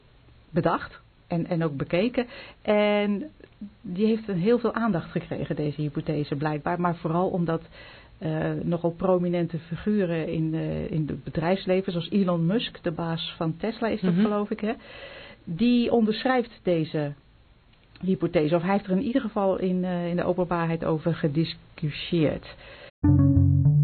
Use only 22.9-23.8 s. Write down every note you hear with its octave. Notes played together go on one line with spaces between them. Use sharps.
F#2 C#3 D4
C#4
F#2 C#3
D3